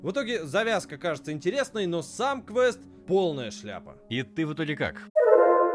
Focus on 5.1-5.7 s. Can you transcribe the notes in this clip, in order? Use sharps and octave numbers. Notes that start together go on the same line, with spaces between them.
D#5
B4
A4
C5
F4